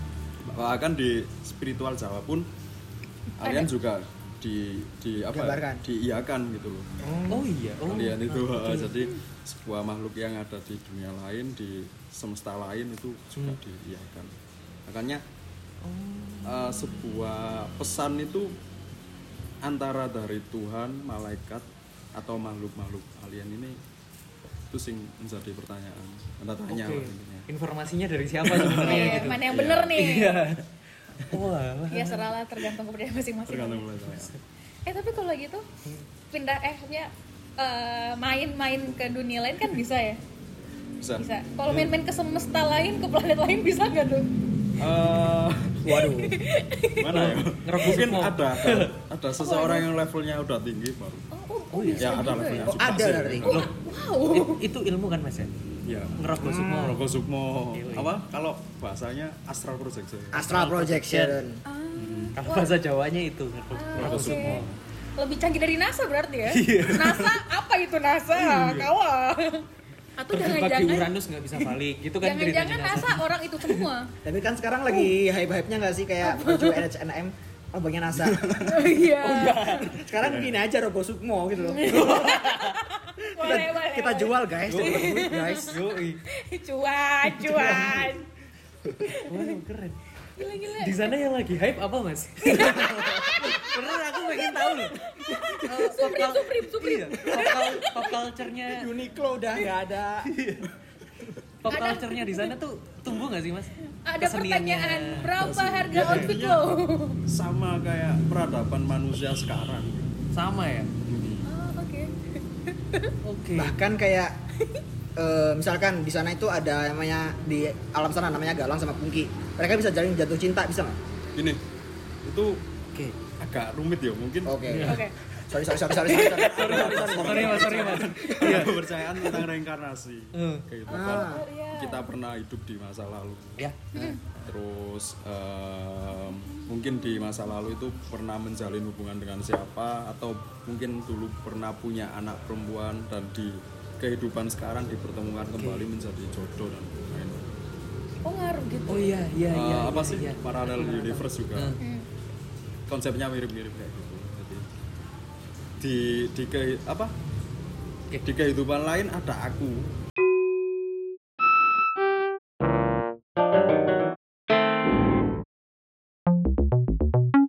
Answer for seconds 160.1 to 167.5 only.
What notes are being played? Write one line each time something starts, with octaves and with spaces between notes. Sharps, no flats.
F#4 D#7
E6
G4
C#2 A#2 E3
F3 D4 D#4
G2 F#3 G3
D#3 B3
F#3 F#4
E3
D#3 A3 C4
E1 A1 D2 G2
F3
C2
C#2
B2
G#1
D2
B2
C#4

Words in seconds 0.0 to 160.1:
bahkan di spiritual Jawa pun alien juga di di apa ya, Gambarkan. diiakan gitu loh Oh iya. Oh. alien itu uh, jadi sebuah makhluk yang ada di dunia lain di semesta lain itu juga Hmm. diiakan makanya Oh. uh, sebuah pesan itu antara dari Tuhan malaikat atau makhluk-makhluk alien ini itu sing menjadi pertanyaan tanda tanya intinya. Informasinya dari siapa sebenarnya Iya, gitu? mana yang bener nih? Iya. Ya seralah tergantung kepercayaan masing-masing. tergantung mulai saya Eh tapi kalau gitu pindah eh ya eh, main-main ke dunia lain kan bisa ya? bisa, Bisa. Kalau main-main ke semesta lain, ke planet lain bisa nggak tuh? Eh, Waduh. mana ya mungkin ada ada, ada seseorang yang levelnya udah tinggi baru Oh, oh, Oh, iya. bisa ya ada juga levelnya ya? Oh, ada berarti. Wow. It- itu ilmu kan mas ya? Ya semua. Roko Sukmo Iya, iya. apa kalau bahasanya astral projection Astral projection. Ah, Kalau wah. bahasa Jawanya itu ngerokok Ah, semua. Lebih canggih dari NASA berarti ya? Iya. NASA apa itu NASA? Kalah. Atau Terjebak di jangan-jangan Uranus nggak bisa balik gitu kan jangan-jangan NASA orang itu semua. Tapi kan sekarang lagi hype-hype-nya nggak sih kayak baju NHNM lambangnya NASA. Iya. Sekarang gini aja Robo Sukmo gitu loh. Boleh, boleh. Kita boleh. jual guys, berbunyi, guys. Yoi. Cuan, cuan. Waduh keren. Gila, gila. Di sana yang lagi hype apa mas? Bener aku pengen tahu loh. Cul- Supreme, Supreme. Iya, pop, cul- pop culture-nya Uniqlo udah nggak ada. pop culture-nya di sana tuh tumbuh nggak sih mas? Ada Keseniannya. pertanyaan, berapa harga Ya, outfit lo? sama kayak peradaban manusia sekarang Sama ya? Oke. Oke. Bahkan kayak eh, misalkan di sana itu ada namanya di alam sana namanya Galang sama Pungki. Mereka bisa jalin jatuh cinta bisa nggak? gini itu Oke. agak rumit ya mungkin Oke. Oke. Sorry sorry sorry sorry sorry. sorry. Sorry, sorry, sorry mas, sorry mas. Iya. kepercayaan tentang reinkarnasi kehidupan Ah. iya. kita pernah hidup di masa lalu Ya. terus mungkin di masa lalu itu pernah menjalin hubungan dengan siapa atau mungkin dulu pernah punya anak perempuan dan di kehidupan sekarang dipertemukan kembali menjadi jodoh dan lain-lain Oh ngaruh gitu. Oh iya iya Eh, iya. apa iya, sih iya. parallel universe juga. Hmm. konsepnya mirip-mirip kayak gitu di di ke apa Oke. di kehidupan lain ada aku